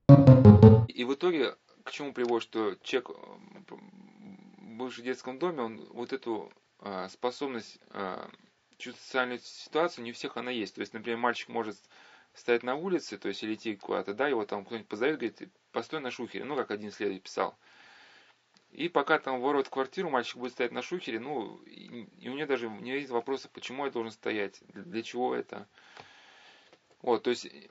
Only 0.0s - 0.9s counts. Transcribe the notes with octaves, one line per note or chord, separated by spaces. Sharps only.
C#3
C3
G#2
A2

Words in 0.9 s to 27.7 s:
и в итоге к чему приводит, что человек, бывший в детском доме, он вот эту а, способность а, чувствовать социальную ситуацию, не у всех она есть. То есть, например, мальчик может стоять на улице, то есть или идти куда-то, да, его там кто-нибудь позовет, говорит, постой на шухере, ну, как один исследователь писал. И пока там ворот в квартиру, мальчик будет стоять на шухере, ну, и, и у него даже не есть вопроса, почему я должен стоять, для, для чего это. Вот, то есть,